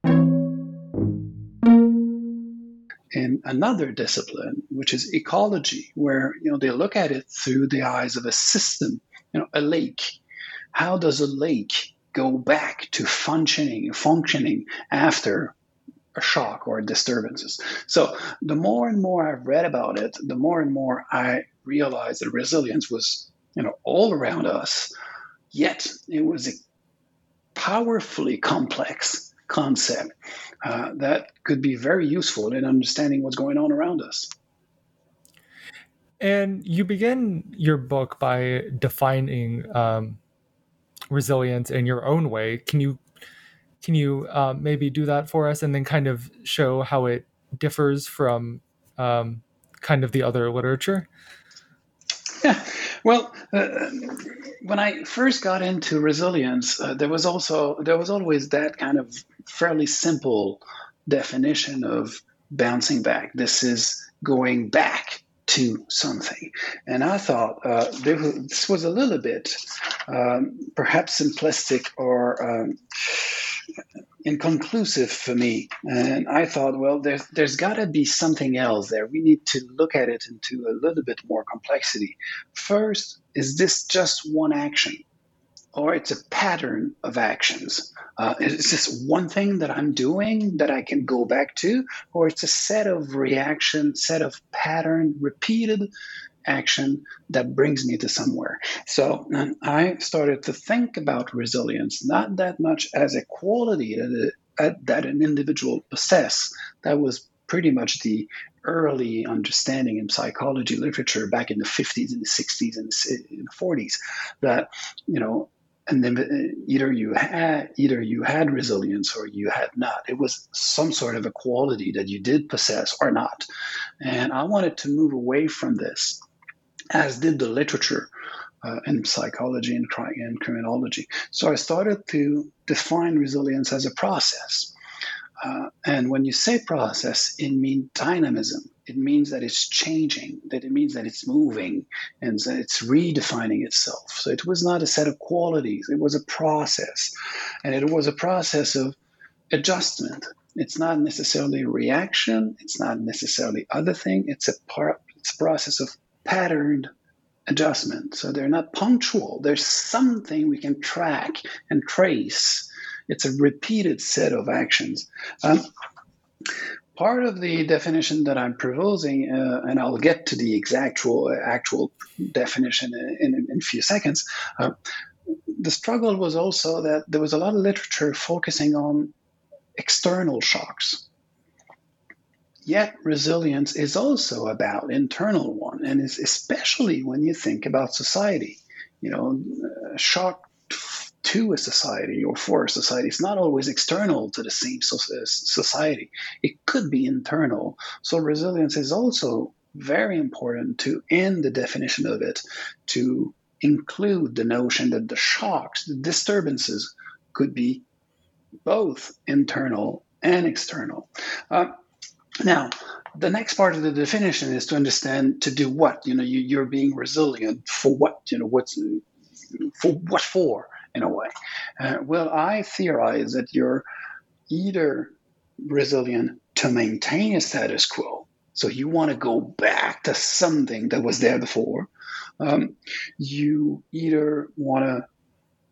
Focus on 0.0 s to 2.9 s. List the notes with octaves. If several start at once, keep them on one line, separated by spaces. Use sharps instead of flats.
E3 C4 C#5
A1 G#2
A#3 A#4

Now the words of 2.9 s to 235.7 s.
in another discipline, which is ecology, where you know they look at it through the eyes of a system. You know, a lake. How does a lake go back to functioning functioning after a shock or disturbances. So the more and more I've read about it, the more and more I realized that resilience was, you know, all around us. Yet it was a powerfully complex concept uh, that could be very useful in understanding what's going on around us. And you begin your book by defining um, resilience in your own way. Can you can you uh, maybe do that for us, and then kind of show how it differs from um, kind of the other literature? Yeah. Well, uh, when I first got into resilience, uh, there was also there was always that kind of fairly simple definition of bouncing back. This is going back to something, and I thought uh, this was a little bit um, perhaps simplistic or. Um, inconclusive for me. And I thought, well, there's there's got to be something else there. We need to look at it into a little bit more complexity. First, is this just one action? Or it's a pattern of actions. Uh, is this one thing that I'm doing that I can go back to, or it's a set of reaction, set of pattern, repeated action that brings me to somewhere. So I started to think about resilience not that much as a quality that, it, that an individual possess. That was pretty much the early understanding in psychology literature back in the 50s and the 60s and the 40s that you know and then either you had either you had resilience or you had not it was some sort of a quality that you did possess or not and i wanted to move away from this as did the literature uh, in psychology and, and criminology. So I started to define resilience as a process. Uh, and when you say process, it means dynamism. It means that it's changing, that it means that it's moving, and that it's redefining itself. So it was not a set of qualities, it was a process. And it was a process of adjustment. It's not necessarily reaction, it's not necessarily other thing, it's a, it's a process of patterned adjustment. So they're not punctual. There's something we can track and trace. It's a repeated set of actions. Um, part of the definition that I'm proposing, uh, and I'll get to the exactual actual definition in, in, a few seconds. Uh, the struggle was also that there was a lot of literature focusing on external shocks. Yet resilience is also about internal one, and is especially when you think about society. You know, shock to a society or for a society. It's not always external to the same society, it could be internal. So, resilience is also very important to, end the definition of it, to include the notion that the shocks, the disturbances could be both internal and external. Uh, now, the next part of the definition is to understand to do what. You know, you, are being resilient for what. You know, what's for what for in a way. Uh, well, I theorize that you're either resilient to maintain a status quo, so you want to go back to something that was there before. Um, you either want to